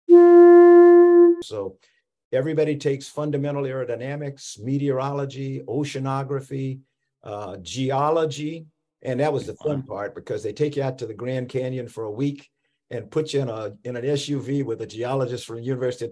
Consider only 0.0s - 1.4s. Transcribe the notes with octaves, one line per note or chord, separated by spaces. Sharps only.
F4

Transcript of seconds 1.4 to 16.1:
So everybody takes fundamental aerodynamics, meteorology, oceanography, uh, geology, and that was the fun part because they take you out to the Grand Canyon for a week and put you in a in an SUV with a geologist from the University of